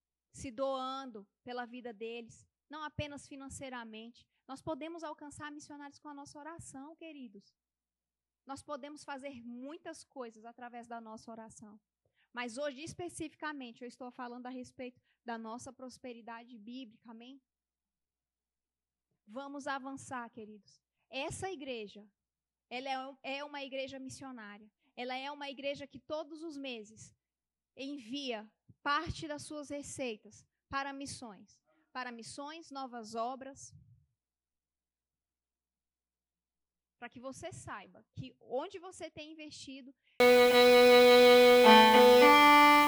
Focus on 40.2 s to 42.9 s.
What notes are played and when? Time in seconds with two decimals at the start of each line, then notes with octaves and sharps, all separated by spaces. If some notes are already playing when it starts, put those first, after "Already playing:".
Already playing: B3
40.52 B3
41.65 A3
41.93 B3
42.22 D4